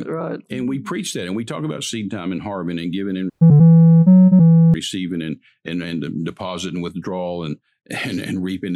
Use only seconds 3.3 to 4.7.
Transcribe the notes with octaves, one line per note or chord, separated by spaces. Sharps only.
E3
D3
E3
F#3
F#3
E3